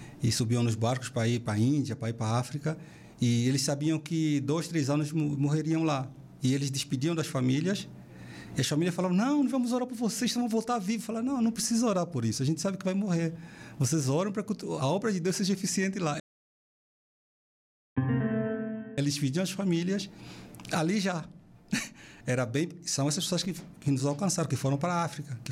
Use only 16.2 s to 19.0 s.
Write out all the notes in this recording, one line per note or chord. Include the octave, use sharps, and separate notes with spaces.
C3
A#3
A3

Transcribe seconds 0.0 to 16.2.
e subiam nos barcos para ir para a Índia, para ir para a África, e eles sabiam que dois, três anos morreriam lá. E eles despediam das famílias e as famílias falavam, não, não vamos orar por vocês, vão voltar vivos. Falaram, não, não precisa orar por isso, a gente sabe que vai morrer. Vocês oram para que a obra de Deus seja eficiente lá.